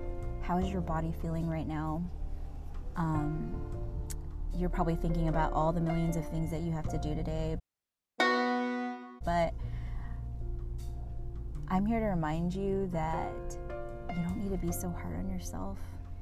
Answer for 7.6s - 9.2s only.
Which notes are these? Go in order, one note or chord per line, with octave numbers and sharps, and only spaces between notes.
B3 F#4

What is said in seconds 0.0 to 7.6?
How is your body feeling right now? Um, you're probably thinking about all the millions of things that you have to do today,